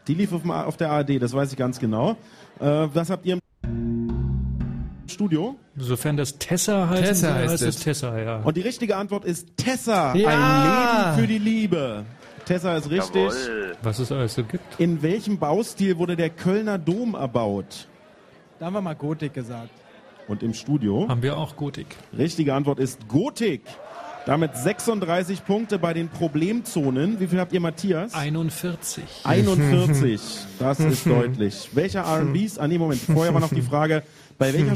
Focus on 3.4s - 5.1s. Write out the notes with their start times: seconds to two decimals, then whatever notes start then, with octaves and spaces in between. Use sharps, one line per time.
3.64 A#2
4.09 C2
4.60 C#4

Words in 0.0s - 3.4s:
Die lief auf, auf der ARD, das weiß ich ganz genau. Äh, was habt ihr im